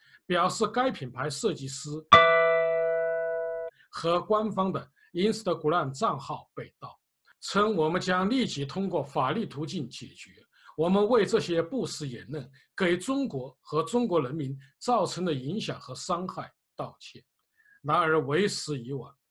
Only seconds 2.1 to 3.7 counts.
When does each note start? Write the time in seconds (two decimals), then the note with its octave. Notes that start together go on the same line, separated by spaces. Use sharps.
2.13 B4 E5 D6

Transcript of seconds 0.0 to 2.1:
表示该品牌设计师